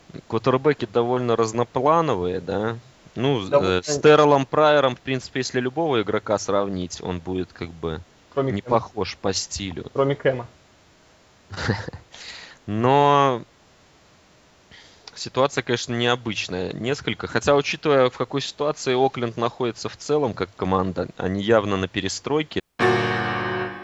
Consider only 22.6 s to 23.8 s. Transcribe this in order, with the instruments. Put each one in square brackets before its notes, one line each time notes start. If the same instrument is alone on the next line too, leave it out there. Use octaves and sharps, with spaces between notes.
[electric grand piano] G1 A#2 F#4 A6